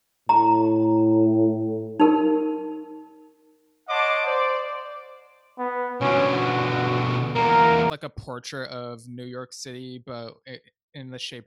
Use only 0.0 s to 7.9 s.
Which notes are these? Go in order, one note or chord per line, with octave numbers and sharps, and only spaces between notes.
A2 A#5
D#4 A#4
C#5 D#5 F#5 A5 C6 D6
C5 D5
B3
B2 D3 C#4
F#4
E2 A#3 A#4